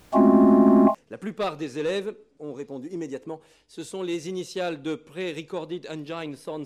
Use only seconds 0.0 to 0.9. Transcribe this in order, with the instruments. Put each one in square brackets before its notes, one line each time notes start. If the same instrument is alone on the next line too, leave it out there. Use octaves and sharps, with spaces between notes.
[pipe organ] G#3 A3 C4 C#4 F4 F#4